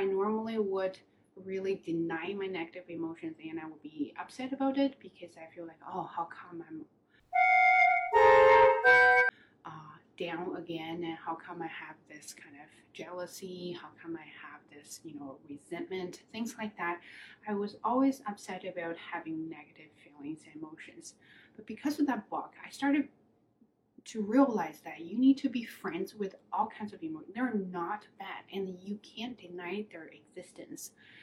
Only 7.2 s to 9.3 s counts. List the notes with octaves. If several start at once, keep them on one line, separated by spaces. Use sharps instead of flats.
F5 F#5
G#4 A4 C5 A#5
B4 F#5 G6